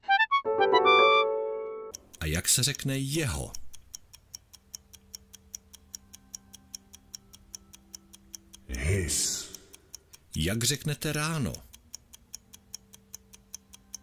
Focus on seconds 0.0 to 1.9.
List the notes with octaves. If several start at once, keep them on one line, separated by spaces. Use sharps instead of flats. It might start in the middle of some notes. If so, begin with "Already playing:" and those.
G5
A5
C#6
A4 C#5
G4 B4 G5
F#4 A4 B5
G4 B4 D6
A4 C#5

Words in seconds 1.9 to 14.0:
A jak se řekne jeho? his, Jak řeknete ráno?